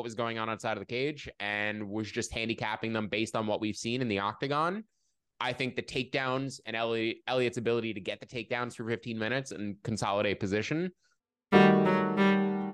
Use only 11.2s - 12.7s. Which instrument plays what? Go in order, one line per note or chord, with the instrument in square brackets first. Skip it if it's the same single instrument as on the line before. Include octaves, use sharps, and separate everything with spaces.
[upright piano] D#3 A3 D#4 F#4 [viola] G3
[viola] F#3
G3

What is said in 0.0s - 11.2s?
was going on outside of the cage and was just handicapping them based on what we've seen in the octagon, I think the takedowns and Elliott, Elliott's ability to get the takedowns for 15 minutes and consolidate position